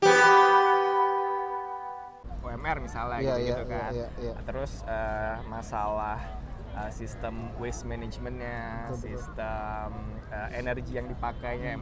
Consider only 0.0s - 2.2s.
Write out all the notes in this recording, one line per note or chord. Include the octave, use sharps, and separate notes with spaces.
B3 G4